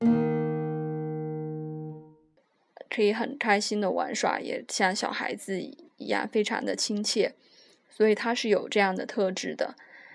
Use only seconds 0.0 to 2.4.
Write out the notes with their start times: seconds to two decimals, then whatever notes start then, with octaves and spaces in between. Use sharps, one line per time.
0.01 D#3 A#3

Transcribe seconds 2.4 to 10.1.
可以很开心的玩耍，也像小孩子一样非常的亲切，所以他是有这样的特质的。